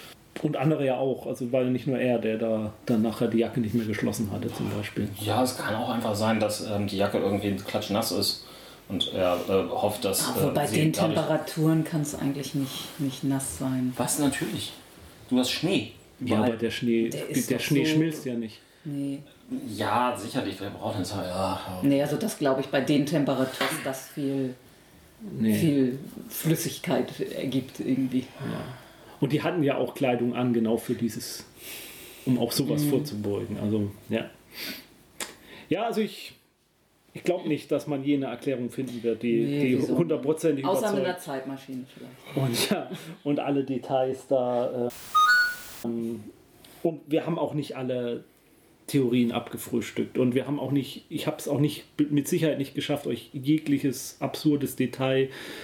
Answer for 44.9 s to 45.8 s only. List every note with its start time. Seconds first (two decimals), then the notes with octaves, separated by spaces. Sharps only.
45.15 D#6
45.27 F#6